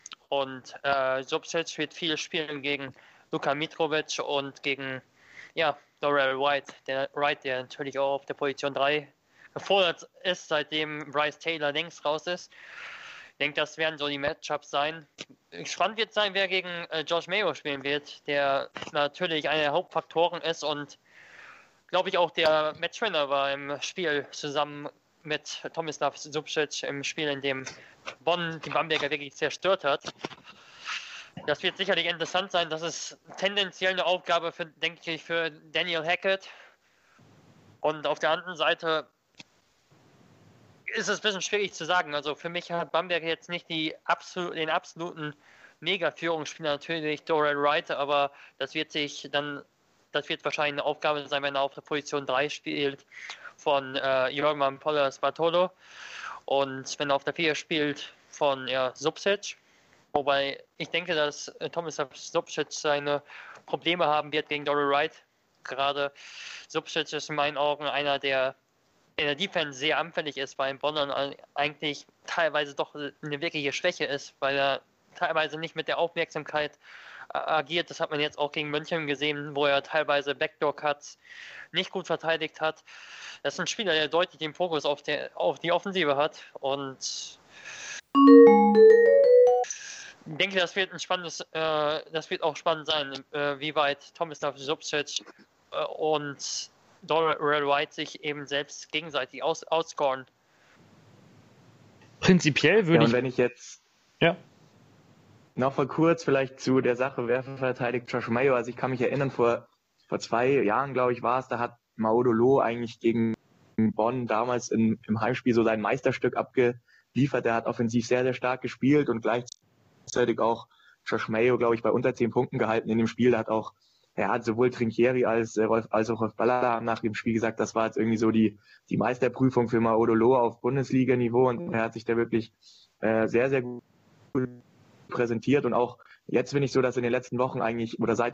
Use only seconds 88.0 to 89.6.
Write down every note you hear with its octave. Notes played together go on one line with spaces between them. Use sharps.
C#4
A#4
G#3
A4
A#4
C#5
B4
F#5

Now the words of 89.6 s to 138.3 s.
ich denke, das wird ein spannendes, äh, das wird auch spannend sein, äh, wie weit Tomislav Subcic äh, und Red White sich eben selbst gegenseitig aus, outscoren. Prinzipiell würde ja, ich. wenn ich jetzt. Ja. Noch mal kurz vielleicht zu der Sache, wer verteidigt Josh Mayo. Also ich kann mich erinnern, vor, vor zwei Jahren, glaube ich, war es, da hat Maudolo eigentlich gegen Bonn damals in, im Heimspiel so sein Meisterstück abgeliefert. Der hat offensiv sehr, sehr stark gespielt und gleichzeitig auch Josh Mayo, glaube ich, bei unter zehn Punkten gehalten in dem Spiel. Der hat auch er hat sowohl Trinchieri als, äh, Rolf, als auch Rolf Ballala nach dem Spiel gesagt, das war jetzt irgendwie so die, die Meisterprüfung für Maodolo auf Bundesliga-Niveau und er hat sich da wirklich äh, sehr, sehr gut präsentiert und auch jetzt finde ich so, dass in den letzten Wochen eigentlich oder seit